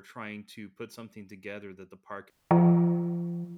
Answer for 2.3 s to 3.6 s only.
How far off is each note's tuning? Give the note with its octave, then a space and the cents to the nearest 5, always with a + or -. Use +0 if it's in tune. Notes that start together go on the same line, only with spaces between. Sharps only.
F3 -25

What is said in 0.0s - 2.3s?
trying to put something together that the park